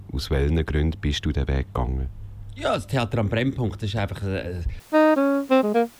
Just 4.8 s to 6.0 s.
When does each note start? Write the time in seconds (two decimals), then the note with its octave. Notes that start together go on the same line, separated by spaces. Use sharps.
4.93 D#4
5.16 C#4
5.51 C4
5.63 G#3
5.74 A#3